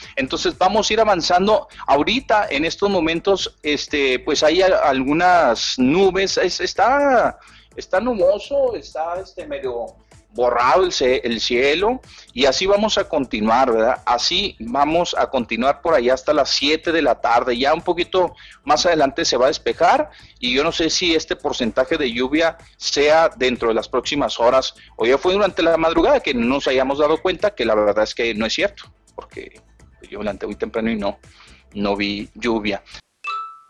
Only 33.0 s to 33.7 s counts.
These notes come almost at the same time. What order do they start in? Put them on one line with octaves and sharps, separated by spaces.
E7 D6 E6